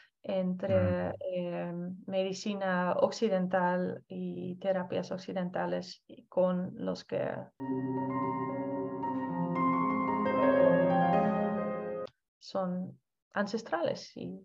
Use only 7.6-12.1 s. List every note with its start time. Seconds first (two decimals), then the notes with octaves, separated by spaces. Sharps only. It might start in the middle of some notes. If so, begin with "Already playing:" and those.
Already playing: C3 C#4 A#5
7.71 G3
7.97 C#4 A#5
8.10 C6
8.23 G3 A#5
8.49 C#4
8.76 G3
9.03 C4 A#5
9.29 F3
9.55 C4 C6
9.73 C#6
9.81 G#3
9.90 C6
10.07 G#3 A#5
10.25 C5
10.34 C4 D#5
10.42 C#5
10.53 C5
10.60 F3 C#5
10.87 F3 G5
11.01 F5
11.13 G#3 D#5
11.39 G#3
11.57 C5